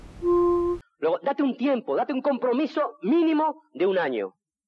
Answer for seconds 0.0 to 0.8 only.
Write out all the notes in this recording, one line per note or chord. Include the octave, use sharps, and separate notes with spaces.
F4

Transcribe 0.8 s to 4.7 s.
Luego, date un tiempo, date un compromiso mínimo de un año.